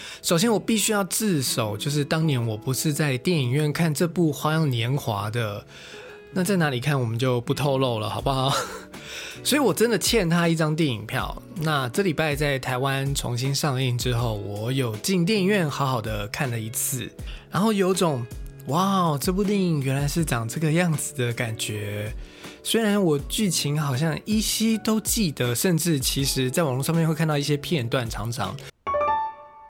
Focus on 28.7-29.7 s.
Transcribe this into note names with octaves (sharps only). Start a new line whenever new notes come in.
C#6
D5
D6
A5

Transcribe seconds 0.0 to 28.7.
首先，我必须要自首，就是当年我不是在电影院看这部《花样年华》的。那在哪里看我们就不透露了，好不好？所以我真的欠他一张电影票。那这礼拜在台湾重新上映之后，我有进电影院好好的看了一次，然后有种哇，这部电影原来是长这个样子的感觉。虽然我剧情好像依稀都记得，甚至其实在网络上面会看到一些片段，常常